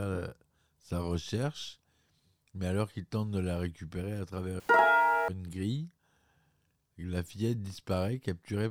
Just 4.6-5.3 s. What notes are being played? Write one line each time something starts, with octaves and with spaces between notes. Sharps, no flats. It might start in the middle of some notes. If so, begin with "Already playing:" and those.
A#4 E5 G#5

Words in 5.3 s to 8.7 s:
une grille, la fillette disparaît capturée